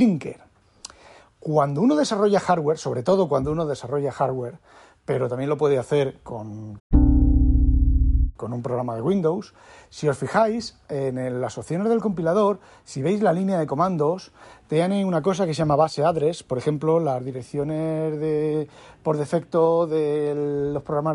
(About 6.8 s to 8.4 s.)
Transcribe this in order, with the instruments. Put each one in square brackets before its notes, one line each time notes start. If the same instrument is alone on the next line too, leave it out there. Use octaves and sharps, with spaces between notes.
[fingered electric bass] D1 A#1 C4 D4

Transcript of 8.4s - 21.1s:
un programa de Windows. Si os fijáis en las opciones del compilador, si veis la línea de comandos, tiene una cosa que se llama base address, por ejemplo, las direcciones de, por defecto de los programas